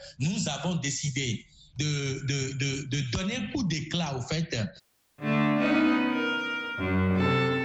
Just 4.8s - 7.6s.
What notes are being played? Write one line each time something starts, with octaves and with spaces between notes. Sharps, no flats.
D3 A3
B3 C#4 D#4
A#4
F#2
C3 A4